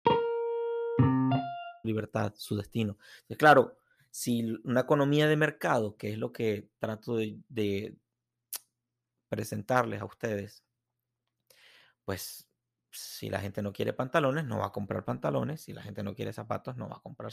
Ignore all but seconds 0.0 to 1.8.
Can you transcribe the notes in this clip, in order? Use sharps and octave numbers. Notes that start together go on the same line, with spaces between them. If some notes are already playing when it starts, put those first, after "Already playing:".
A#4
C3
F5